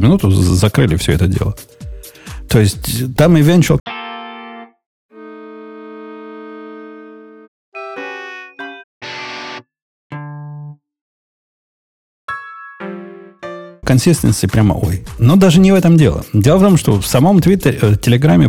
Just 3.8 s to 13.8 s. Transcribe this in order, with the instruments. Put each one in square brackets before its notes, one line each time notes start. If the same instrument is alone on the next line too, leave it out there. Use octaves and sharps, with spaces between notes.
[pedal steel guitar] A#3 F4 G4 A4
[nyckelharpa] A3 D#4
[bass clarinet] G4 [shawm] E5 [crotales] D#7
[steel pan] C#4 B4 [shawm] F#4
[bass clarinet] C#4 [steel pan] G4 F5 B5 [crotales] G6
[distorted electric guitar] B2 D4
[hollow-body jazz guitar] D3
[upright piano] C#6 E6 G#6
[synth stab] F3 G3
[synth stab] F3 [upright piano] D5